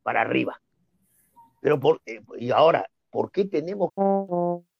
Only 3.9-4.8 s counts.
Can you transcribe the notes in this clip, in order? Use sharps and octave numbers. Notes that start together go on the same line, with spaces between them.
G3
F3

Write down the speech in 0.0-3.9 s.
para arriba. Pero por, eh, y ahora, ¿por qué tenemos